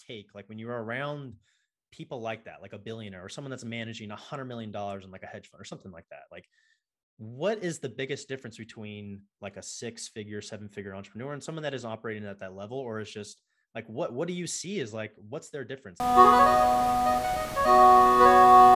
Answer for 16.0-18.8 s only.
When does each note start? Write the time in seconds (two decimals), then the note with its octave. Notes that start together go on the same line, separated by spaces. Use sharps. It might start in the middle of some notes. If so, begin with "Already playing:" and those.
Already playing: B3
16.17 F#4
16.23 G#4
16.31 B4
16.39 C#5
16.46 D#5
17.05 D#5
17.23 F#5
17.36 D#5
17.56 C#5
17.64 B3 F#4 D#5
18.20 B4
18.25 C#5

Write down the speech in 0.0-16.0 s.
take, like when you were around people like that, like a billionaire or someone that's managing a hundred million dollars in like a hedge fund or something like that, like what is the biggest difference between like a six figure, seven figure entrepreneur and someone that is operating at that level, or is just like what what do you see is like what's their difference?